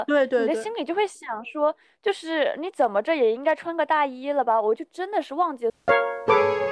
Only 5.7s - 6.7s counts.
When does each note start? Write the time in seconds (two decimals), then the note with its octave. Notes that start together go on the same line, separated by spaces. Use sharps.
5.88 A#4 C#5 F5
6.28 G#4 A4 B4 C#5 D6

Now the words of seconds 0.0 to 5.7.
对对。你的心里就会想说，就是你怎么着也应该穿个大衣了吧？我就真的是忘记了。